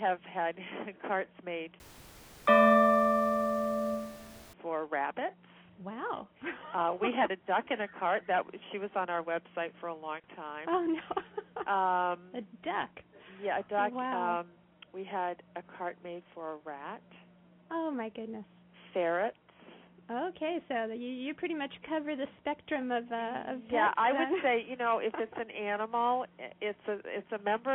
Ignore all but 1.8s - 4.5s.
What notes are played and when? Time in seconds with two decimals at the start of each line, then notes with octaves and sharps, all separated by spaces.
2.47 A3 D5 D6